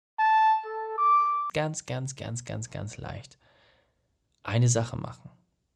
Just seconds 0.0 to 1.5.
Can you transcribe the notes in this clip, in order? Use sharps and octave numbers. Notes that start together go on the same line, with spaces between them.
A5
A4
D6